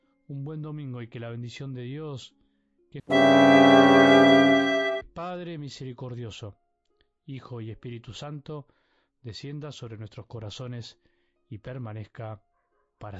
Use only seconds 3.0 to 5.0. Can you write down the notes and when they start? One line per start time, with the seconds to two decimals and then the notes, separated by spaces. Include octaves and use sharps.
3.10 G2 C#3 C4 C#4 G4 E5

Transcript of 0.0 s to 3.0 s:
un buen domingo y que la bendición de Dios, que